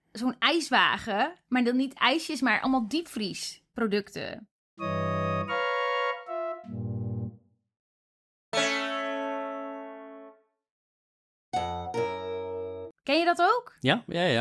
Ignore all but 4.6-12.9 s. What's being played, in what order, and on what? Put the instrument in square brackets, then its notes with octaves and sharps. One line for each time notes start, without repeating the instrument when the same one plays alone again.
[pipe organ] G2 E3 C#5 D#5 D#6
B4 C#5 F5 A#5 C#6 F6
F4 E5
G2 A#2
[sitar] A3 C#4
[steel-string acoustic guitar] F2 F#5
F#2 E4 A#4